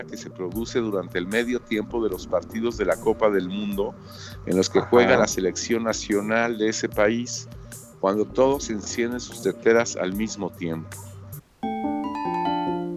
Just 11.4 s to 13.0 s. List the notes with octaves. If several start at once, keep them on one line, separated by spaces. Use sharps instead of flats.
A3 G5
D4
D4 B5
A5
F3 G5
A5
D4 F5
F3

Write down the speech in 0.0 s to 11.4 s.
que se produce durante el medio tiempo de los partidos de la Copa del Mundo en los que Ajá. juega la selección nacional de ese país, cuando todos encienden sus teteras al mismo tiempo.